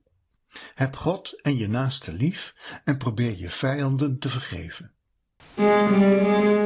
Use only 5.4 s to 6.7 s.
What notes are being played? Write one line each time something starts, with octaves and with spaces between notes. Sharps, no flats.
G#3
G3
G#3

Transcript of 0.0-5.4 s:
Heb God en je naaste lief en probeer je vijanden te vergeven.